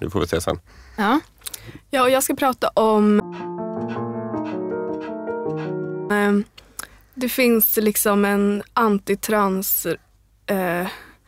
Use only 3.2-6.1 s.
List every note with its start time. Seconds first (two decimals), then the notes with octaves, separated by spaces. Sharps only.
3.21 F3
3.40 F3
3.58 A3
3.76 A#2
3.96 A#2
4.14 A3
4.34 D#4
4.52 F#3
4.71 A#4
4.89 D#4
5.07 A3
5.27 A#4
5.45 D#3
5.65 F#3
5.83 F#3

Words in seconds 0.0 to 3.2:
Det får vi se sen. Ja. Ja, och jag ska prata om...